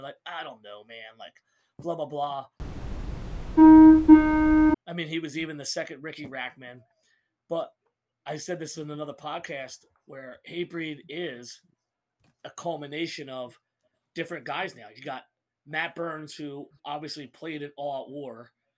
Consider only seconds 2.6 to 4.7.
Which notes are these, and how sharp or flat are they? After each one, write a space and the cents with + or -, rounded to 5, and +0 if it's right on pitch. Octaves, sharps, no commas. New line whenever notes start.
D#4 +20
D#4 -10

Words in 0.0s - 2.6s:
be like, I don't know, man, like blah blah blah.